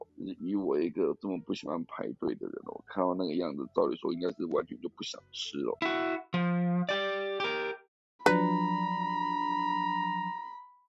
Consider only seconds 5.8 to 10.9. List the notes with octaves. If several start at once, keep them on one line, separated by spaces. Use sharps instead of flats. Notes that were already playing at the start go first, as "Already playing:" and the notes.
E4 F#4
F3
G4 D5
G4 A#4
F3 F#3 D4 B4 A#5 B5